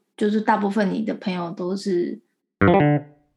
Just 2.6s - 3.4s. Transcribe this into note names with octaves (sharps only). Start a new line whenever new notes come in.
G2
F3
G3
D3